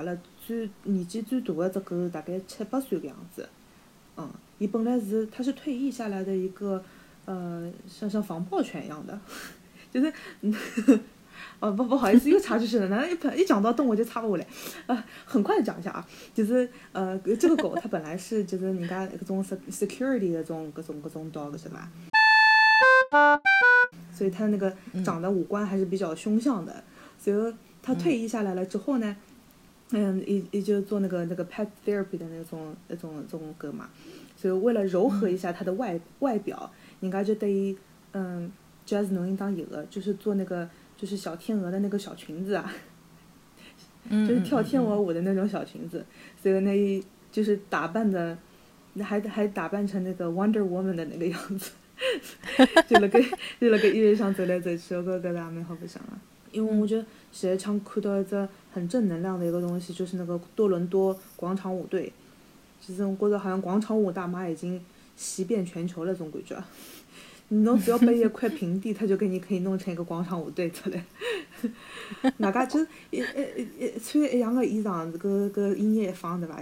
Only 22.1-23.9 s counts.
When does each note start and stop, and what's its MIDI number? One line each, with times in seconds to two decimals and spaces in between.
22.14 22.81 81
22.82 23.01 72
23.13 23.34 62
23.46 23.61 79
23.62 23.83 71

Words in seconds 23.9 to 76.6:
所以它那个长得五官还是比较凶相的。所以它退役下来了之后呢，嗯，也也就做那个那个 pet therapy 的那种那种那种狗嘛。所以为了柔和一下它的外、外表，人家就对伊嗯，就还是侬应当有的，就是做那个就是小天鹅的那个小裙子啊。嗯，就是跳天鹅。舞的那种小裙子，所以那一就是打扮的，那还还打扮成那个 Wonder Woman 的那个样子，就那个就那个音乐上走来走去，我觉得搿也蛮好白相啊。因为我觉得现在常看到一只很正能量的一个东西，就是那个多伦多广场舞队。其实我觉得好像广场舞大妈已经席遍全球了，这种感觉。侬只要拨伊一块平地，他就给你可以弄成一个广场舞队出来。外加就是一一一一穿一样的衣裳，搿搿音乐一放对伐？